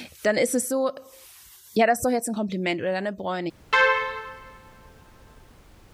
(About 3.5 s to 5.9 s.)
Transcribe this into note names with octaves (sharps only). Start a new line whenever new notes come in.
A4 C5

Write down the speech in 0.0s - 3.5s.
dann ist es so, ja, das ist doch jetzt ein Kompliment oder deine Bräune.